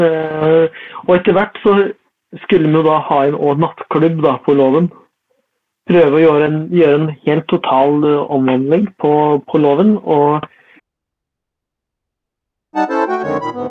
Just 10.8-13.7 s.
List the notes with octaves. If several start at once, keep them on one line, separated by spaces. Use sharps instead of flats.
G3 D#4 F#5 A5
C#4 E4 A4 C5 A5
A3 F#4 G5
F2 D3 D#3 G#3 C#5
A#2 D#3 B5
D2 G#2 B3